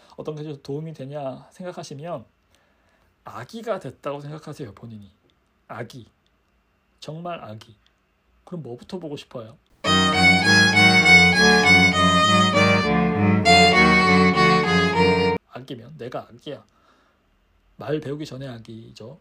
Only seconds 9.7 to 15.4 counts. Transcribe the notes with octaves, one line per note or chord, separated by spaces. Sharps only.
F#2 D#3 F#3 D#5
F#2 F3 F#5
G#2 D#3 F#3 G#5
G#2 D#3 F#3 F#5
F2 F3 F#5
D2 D3 F#3 G#5
F#2 F3 F#5
F#2 F3 D#5
G#2 F#3
G#2 D#3 F#3 D5
D2 D3 F3
G#2 F#3
F2 D3 F#3 F5
D#2 D#3 F#3 F#4
F#2 D3 F#3
D2 D3 F3 F#4
F#2 F3 G#4
F#2 D3 F3 A#4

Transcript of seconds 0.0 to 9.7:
어떤 게 좀 도움이 되냐 생각하시면 아기가 됐다고 생각하세요 본인이 아기. 정말 아기. 그럼 뭐부터 보고 싶어요?